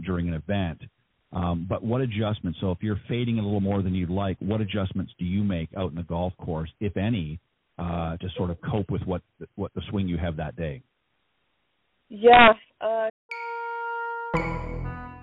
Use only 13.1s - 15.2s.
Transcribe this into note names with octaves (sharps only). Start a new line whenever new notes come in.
A#4 C#7
E1 E3 B5 C#7
B3